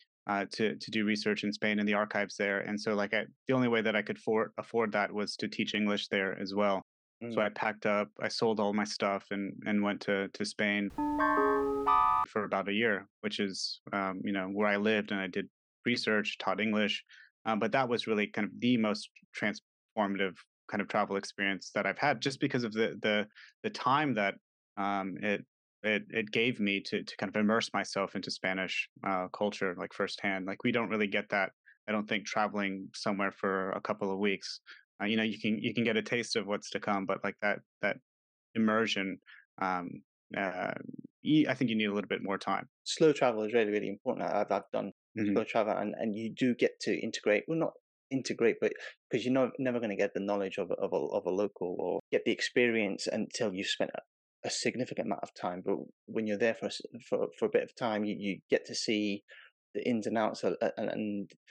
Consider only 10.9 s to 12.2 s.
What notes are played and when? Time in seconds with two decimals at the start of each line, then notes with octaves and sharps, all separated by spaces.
10.98 D4
11.19 D#5 A5 C6 C#6 G6 A6
11.37 C#4 G#4
11.86 F#5 A5 B5 D6 D#6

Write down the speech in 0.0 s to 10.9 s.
uh, to to do research in Spain in the archives there, and so like I, the only way that I could for, afford that was to teach English there as well. Mm. So I packed up, I sold all my stuff, and and went to to Spain